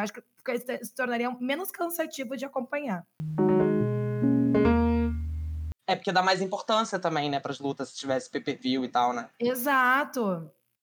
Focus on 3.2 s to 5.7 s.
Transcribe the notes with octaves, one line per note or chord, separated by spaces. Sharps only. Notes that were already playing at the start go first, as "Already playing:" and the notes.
Already playing: D#3
F#3 G#3 D#4 F#4
F#3
G#3
B2
A#3 C#4
G#3
D#2 A#3